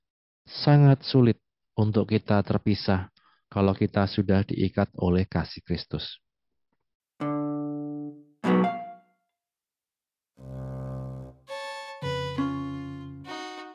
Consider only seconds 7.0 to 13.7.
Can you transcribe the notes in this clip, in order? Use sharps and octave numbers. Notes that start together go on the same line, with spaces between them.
D3
G#2 B2 F3 F#3 B3
F5
C2
C#5 A5
F2 C#3 B4
C#4 F4
D#4 F#4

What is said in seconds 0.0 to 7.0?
sangat sulit untuk kita terpisah kalau kita sudah diikat oleh kasih Kristus.